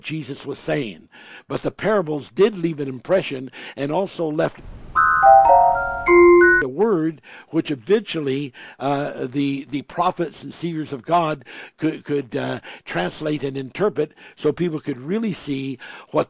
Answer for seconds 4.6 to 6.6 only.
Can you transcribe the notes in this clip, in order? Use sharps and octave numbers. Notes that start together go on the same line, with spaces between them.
C6 D#6 E6 F#6 G6
E5 G5
C#5 F5 F#5 A5 A#5
F6
F4 C6 C7 C#7
F#6 A#6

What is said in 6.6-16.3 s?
a word which eventually uh, the the prophets and seers of God could could uh, translate and interpret, so people could really see what